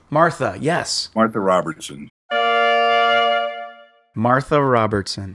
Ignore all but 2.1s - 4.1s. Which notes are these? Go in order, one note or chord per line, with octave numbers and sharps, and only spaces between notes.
A#3 D5 F5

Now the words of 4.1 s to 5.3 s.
Martha Robertson.